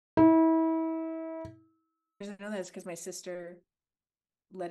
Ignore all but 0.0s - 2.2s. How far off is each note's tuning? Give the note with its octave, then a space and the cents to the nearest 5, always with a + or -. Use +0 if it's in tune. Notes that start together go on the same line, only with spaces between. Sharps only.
E4 -30